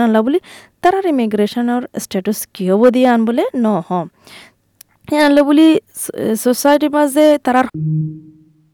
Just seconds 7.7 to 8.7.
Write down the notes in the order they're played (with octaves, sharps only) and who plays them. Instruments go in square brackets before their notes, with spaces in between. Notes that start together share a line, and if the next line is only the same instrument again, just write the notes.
[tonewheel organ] D#3